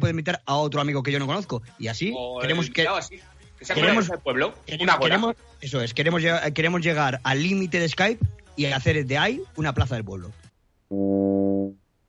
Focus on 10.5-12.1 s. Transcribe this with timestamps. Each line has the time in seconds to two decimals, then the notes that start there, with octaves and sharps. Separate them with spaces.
10.91 G2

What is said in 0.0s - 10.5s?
puede invitar a otro amigo que yo no conozco. Y así O queremos que, así, que queremos- el pueblo, Queremos- queremos- eso es, queremos queremos llegar al límite de Skype y hacer de ahí una plaza del pueblo.